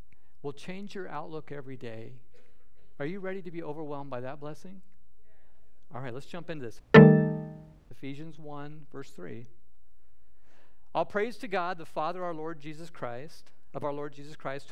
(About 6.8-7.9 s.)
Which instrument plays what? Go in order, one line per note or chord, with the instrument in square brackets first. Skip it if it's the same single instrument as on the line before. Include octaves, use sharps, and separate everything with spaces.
[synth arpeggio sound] D#3 G3 A3 A4